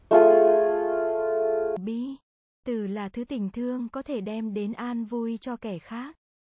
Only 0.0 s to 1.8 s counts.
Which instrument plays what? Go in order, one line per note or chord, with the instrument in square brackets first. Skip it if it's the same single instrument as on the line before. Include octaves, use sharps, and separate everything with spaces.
[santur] A3 F4 G#4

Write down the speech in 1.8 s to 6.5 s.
bi. Từ là thứ tình thương có thể đem đến an vui cho kẻ khác.